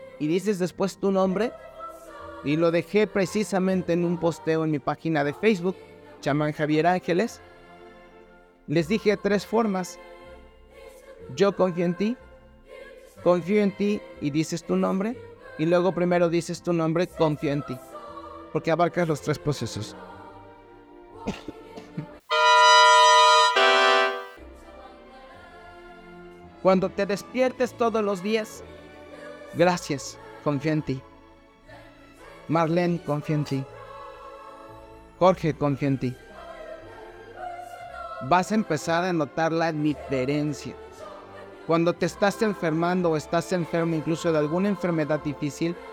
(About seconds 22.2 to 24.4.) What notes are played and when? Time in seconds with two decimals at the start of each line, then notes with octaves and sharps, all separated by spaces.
22.32 A#4 D#5 B5
23.56 B3 C4 G4 B4 D5 E5